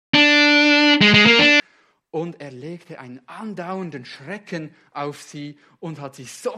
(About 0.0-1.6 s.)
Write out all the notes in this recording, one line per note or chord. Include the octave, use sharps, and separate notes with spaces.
D4
G#3
G#3
A#3
D4